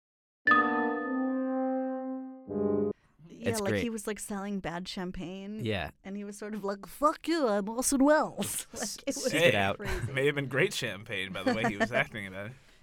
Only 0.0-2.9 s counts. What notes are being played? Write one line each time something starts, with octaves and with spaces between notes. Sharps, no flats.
A#3 B3 D4 D#6 A6
C4
D2 G2 G#3